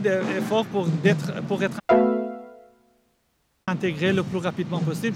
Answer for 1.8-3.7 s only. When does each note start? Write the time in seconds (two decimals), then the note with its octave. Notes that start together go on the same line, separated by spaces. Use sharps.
1.89 A3 B3 F#4 B4 E5 F5